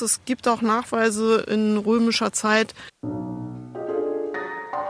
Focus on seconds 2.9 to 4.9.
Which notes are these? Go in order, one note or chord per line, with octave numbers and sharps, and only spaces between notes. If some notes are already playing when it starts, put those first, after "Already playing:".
B1
F4 G4 G#4 D#5
D4 F4 G#4 A4
A#5 D#6 A6 A#6
D5 F#5 G5 C6 D#6